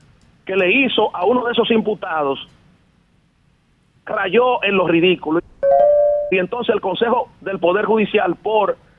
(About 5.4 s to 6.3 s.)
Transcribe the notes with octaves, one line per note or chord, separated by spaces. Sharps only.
C#5
F5
D5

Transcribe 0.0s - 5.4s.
que le hizo a uno de esos imputados, rayó en lo ridículo.